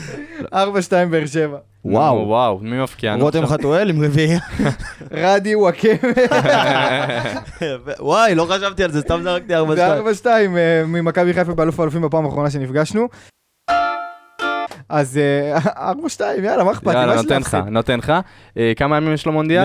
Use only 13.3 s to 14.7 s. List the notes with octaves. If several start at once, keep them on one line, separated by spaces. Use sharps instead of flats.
D4 F4 A4 F6
D4 F4 A4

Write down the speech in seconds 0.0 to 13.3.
4-2 באר שבע. וואו. וואו, מי מפקיע? נו, רותם? חתואל עם רביעייה. רדי וואקמה, וואי, לא חשבתי על זה, סתם זרקתי ארבע, זה שתיים. 4-2 אה, ממכבי חיפה באלוף האלופים בפעם האחרונה שנפגשנו.